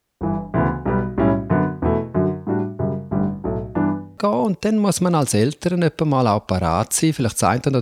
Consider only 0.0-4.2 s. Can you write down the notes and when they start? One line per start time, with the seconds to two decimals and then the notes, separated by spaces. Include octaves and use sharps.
0.21 G1 G2 E3
0.54 D2 C#3 E3 B3
0.85 B1 B2 G3 B3
1.18 B1 A2 G3 C#4 E4
1.50 F#2 D3 F#3 B3 F#4
1.82 E2 B2 A3 E4
2.14 F#2 D3 F#3
2.47 A2 G3 D4 F#4
2.79 F#2 C#3 G3
3.11 A1 G2 D3 G3
3.44 B1 A2 F#3 A3
3.75 G2 E3 B3 D4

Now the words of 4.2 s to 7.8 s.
gehen und dann muss man als Eltern etwa mal auch parat sein, vielleicht das eine oder